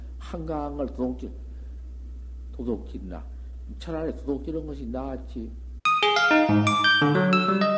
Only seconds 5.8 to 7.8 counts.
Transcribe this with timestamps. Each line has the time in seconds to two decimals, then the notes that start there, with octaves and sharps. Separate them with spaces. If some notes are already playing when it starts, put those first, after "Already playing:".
5.85 D#6
6.03 G#4
6.16 F5
6.31 D#4
6.49 G#2
6.67 D6
6.84 G6
7.02 D3
7.15 F#3
7.33 E6
7.48 G3
7.61 D#5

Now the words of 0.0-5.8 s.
한가한 걸 도둑질, 도둑질나. 차라리 도둑질한 것이 낫지.